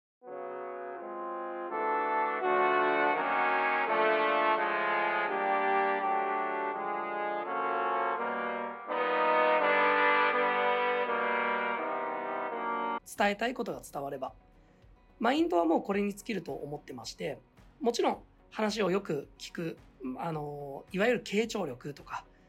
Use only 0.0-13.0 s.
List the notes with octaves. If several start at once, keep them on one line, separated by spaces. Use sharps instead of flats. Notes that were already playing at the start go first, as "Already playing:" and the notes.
C#3 F#3 B3
G#3 C4 F4
E3 A3 D4 F#4 A4
D3 F3 A3 D4 F#4
D#3 F#3 A#3 C#4
A#2 F3 A3 D4
A2 F3 G#3
G3 A#3 D4 G4
F#3 A3 D4 G4
D3 F3 G#3
F3 A#3 C#4 F#4 A4
B2 G3 A#3
A#2 G3 B3 D#4
D3 G3 B3 D4
D3 G3 B3
B2 G3 A#3
C3 E3 G3 B3 D#4
A#2 F#3 A#3 D4